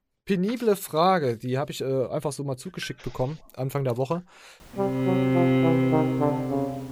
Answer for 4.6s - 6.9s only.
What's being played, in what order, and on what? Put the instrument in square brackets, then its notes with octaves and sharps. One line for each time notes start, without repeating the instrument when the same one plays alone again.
[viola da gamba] C3 [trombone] G3
[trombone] F#3
F3
E3
D#3
D3
C#3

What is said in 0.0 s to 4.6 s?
penible Frage, die habe ich äh, einfach so mal zugeschickt bekommen, Anfang der Woche.